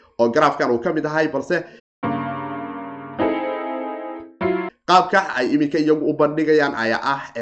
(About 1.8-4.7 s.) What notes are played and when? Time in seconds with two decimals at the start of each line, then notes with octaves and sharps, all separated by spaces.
2.03 G2 C#3 A#3
3.19 C4 D#4 E4 G#4 A4
4.41 F#3 E4 F4 C7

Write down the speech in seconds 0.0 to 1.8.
oo garaafkan uu ka mid ahay balse